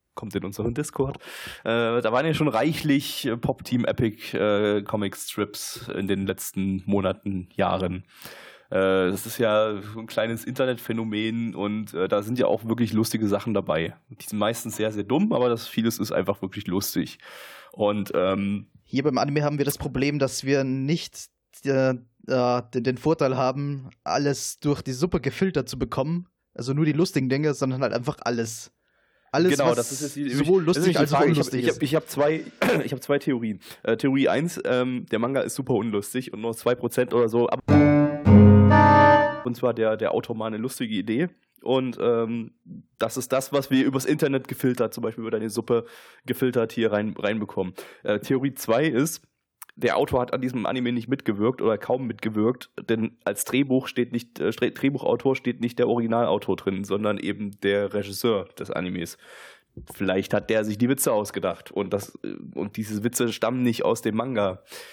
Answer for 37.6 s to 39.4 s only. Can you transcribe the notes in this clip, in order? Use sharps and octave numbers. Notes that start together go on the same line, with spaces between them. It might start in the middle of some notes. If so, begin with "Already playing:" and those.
D3 D4 F#5
G2 C3 G#3
D4 D#4 D5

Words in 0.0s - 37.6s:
kommt in unseren Discord, äh, da waren ja schon reichlich Pop-Team Epic äh, Comic Strips in den letzten Monaten, Jahren. Äh, das ist ja ein kleines Internetphänomen und äh, da sind ja auch wirklich lustige Sachen dabei. Die sind meistens sehr, sehr dumm, aber das vieles ist einfach wirklich lustig. Und ähm, Hier beim Anime haben wir das Problem, dass wir nicht äh, äh, den Vorteil haben, alles durch die Suppe gefiltert zu bekommen. Also nur die lustigen Dinge, sondern halt einfach alles. Alles, genau, das ist jetzt sowohl lustig als auch unlustig Ich habe ich hab, ich hab zwei, ich hab zwei Theorien. Äh, Theorie eins: ähm, der Manga ist super unlustig und nur 2% oder so, ab